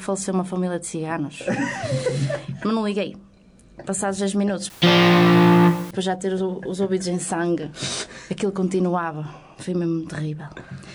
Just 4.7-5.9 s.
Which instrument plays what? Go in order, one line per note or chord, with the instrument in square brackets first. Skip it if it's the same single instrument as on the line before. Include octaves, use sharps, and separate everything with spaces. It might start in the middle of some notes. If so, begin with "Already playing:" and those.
[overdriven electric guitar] F3 D4